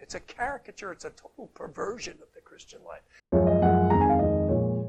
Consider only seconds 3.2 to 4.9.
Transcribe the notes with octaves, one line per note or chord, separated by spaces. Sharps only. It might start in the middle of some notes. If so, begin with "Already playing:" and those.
F#2 F3 G#3 C#5
D#5
F#2 F3 G#3 F#5
F2 D#3 G#3 A#5
G#5
F5
F2 D#3 G#3 D#5
A#2 F3 G#3 C#5